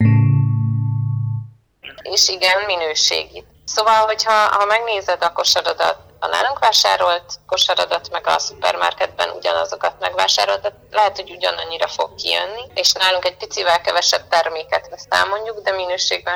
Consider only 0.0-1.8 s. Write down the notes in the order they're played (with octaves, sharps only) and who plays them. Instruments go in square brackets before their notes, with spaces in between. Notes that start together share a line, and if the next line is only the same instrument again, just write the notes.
[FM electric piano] A2 C#3